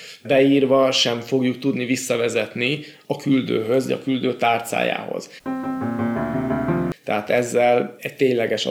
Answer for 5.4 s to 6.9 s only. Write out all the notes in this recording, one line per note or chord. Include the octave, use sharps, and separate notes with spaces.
C4
C4
A#2
A#2
D2
C3
D2
F3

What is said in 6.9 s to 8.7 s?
Tehát ezzel egy tényleges